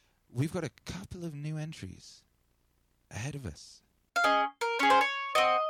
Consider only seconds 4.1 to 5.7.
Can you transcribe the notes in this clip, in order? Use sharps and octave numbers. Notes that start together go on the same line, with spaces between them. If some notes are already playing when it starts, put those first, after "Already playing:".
F5
C#4 G#4 D#5
A#4
C#4 G#4 C#5
C5
C#5
C4 F#4 D#5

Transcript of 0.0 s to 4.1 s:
We've got a couple of new entries ahead of us.